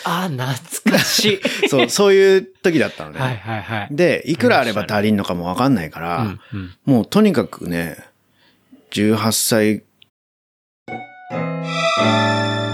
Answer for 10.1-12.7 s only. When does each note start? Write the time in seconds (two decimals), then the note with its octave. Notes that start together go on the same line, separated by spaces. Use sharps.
10.88 F#5
11.30 E3 C4 D#5
11.60 E5 D6 D#6
11.97 A2 G3 D4 A6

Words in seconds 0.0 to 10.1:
あー、懐かしい。そう、そういう時だったのね。はいはいはい。で、いくらあれば足りんのかもわかんないから、うんうんもうとにかくね、18歳、